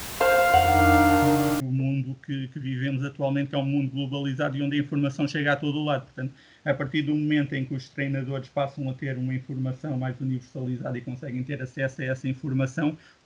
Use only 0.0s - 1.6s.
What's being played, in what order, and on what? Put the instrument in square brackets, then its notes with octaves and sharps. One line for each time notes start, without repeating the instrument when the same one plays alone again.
[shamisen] C5 [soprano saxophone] F5
[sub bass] F2 [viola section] D#3 D4 [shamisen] F#5
[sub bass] C#3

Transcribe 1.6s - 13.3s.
mundo que, que, vivemos atualmente, que é um mundo globalizado e onde a informação chega a todo lado. Portanto, a partir do momento em que os treinadores passam a ter uma informação mais universalizada e conseguem ter acesso a essa informação,